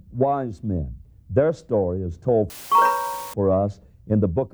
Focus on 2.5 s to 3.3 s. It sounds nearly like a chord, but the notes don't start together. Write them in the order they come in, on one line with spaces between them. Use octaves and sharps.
C#6 A#5 B4 C#5 B5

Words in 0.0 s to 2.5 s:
wise men. Their story is told